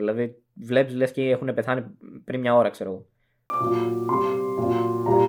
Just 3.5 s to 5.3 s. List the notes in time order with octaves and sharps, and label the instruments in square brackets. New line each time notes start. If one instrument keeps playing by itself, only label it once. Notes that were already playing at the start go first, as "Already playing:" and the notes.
Already playing: [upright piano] D6
A#2 F#3
C3 G3 C6
A#2 F#3
A#2 G3 A#5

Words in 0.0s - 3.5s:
Δηλαδή, βλέπεις λες και έχουν πεθάνει πριν μια ώρα, ξέρω εγώ.